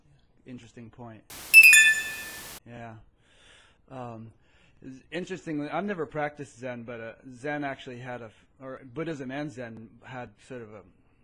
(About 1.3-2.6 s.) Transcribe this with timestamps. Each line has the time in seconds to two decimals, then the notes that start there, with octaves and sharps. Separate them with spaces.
1.54 E7
1.63 D#7
1.73 A6